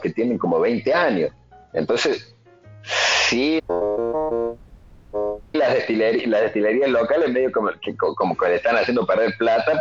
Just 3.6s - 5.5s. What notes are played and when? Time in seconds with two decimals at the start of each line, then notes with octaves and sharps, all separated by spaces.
3.69 F2
3.80 G#2
3.97 A#2
4.13 D#3
4.30 A#2
5.13 G#2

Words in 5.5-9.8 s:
las destilerías, las destilerías locales medio como que, como que le están haciendo perder plata